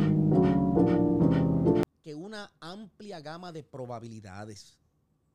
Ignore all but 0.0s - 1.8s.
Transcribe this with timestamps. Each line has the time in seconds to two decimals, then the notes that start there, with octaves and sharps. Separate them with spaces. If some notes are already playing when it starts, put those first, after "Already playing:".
Already playing: G#1 G2 D#3
0.31 D2 C#3 F#3
0.75 A#1 A2 F#3 A#3 D4
1.19 E2 C3 E3 G#3 C#4
1.64 A#2 F3 A3 D4